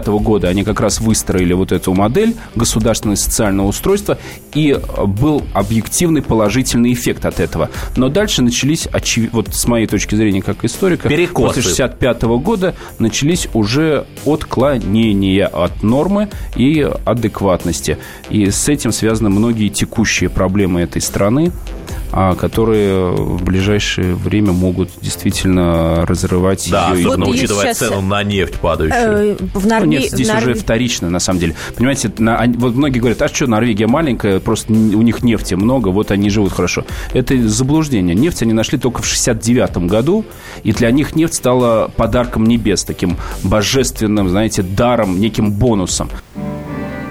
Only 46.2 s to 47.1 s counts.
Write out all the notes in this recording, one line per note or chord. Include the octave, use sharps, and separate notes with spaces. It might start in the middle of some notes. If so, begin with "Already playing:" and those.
D2 D3 G3
D2 C3 D#3 G3 D4 G4